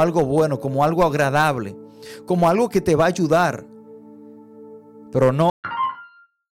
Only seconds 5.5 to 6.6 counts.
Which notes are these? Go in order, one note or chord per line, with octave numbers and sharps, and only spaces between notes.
F6
A#5
C6
B5
F6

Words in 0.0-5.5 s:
algo bueno, como algo agradable, como algo que te va a ayudar. Pero no